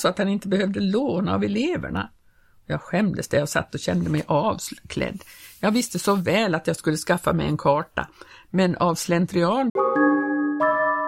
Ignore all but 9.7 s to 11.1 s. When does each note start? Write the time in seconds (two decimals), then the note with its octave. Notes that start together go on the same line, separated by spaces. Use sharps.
9.75 G4 A#4 C5 G#5 C#6 D#6
9.95 D4 G#6
10.60 D#5 B5 D6 E6 A6